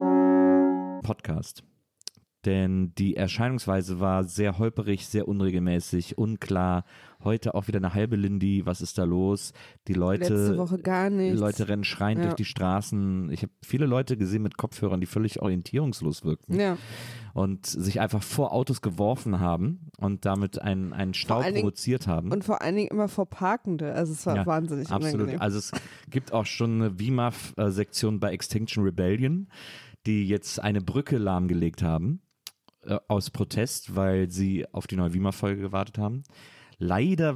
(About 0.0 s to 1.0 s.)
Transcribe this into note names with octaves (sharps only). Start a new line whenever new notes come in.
F#3 C#4